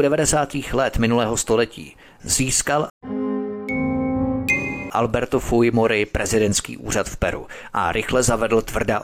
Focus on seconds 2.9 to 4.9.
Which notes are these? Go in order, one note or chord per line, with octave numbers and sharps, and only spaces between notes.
G#3 C4
F#1 D#2 C4 C#7
A1 E2 C#4
G#1 C#2 G3 C#4 C7 D#7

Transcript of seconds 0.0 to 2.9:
90. let minulého století získal